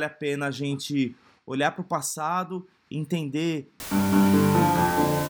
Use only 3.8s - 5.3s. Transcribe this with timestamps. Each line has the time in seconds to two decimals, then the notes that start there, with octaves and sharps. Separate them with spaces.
3.91 G2
4.12 G2
4.33 D3
4.55 F3
4.75 F2
4.97 D3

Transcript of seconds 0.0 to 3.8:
a pena a gente olhar para o passado, entender